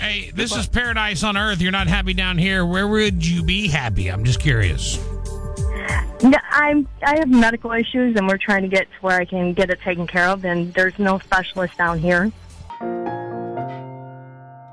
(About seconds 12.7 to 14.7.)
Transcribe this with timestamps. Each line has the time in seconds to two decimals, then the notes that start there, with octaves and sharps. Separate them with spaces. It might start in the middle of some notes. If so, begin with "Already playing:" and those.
Already playing: A#5
12.81 F3 A#3
13.06 A#2 G#5
13.31 F3 A#3
13.56 C3 F5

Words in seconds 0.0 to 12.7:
hey, this is paradise on earth. You're not happy down here. Where would you be happy? I'm just curious. No, I'm. I have medical issues, and we're trying to get to where I can get it taken care of. And there's no specialist down here,